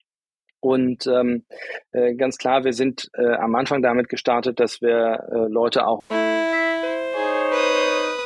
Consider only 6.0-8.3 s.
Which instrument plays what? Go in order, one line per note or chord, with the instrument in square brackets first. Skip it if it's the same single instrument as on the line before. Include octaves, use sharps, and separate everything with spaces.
[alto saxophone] A3 [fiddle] E4
[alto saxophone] E5
C5
[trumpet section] D#4 C#5 [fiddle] G#4
[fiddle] B4 D#6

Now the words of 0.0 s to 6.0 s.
Und ähm, äh, ganz klar, wir sind äh, am Anfang damit gestartet, dass wir äh, Leute auch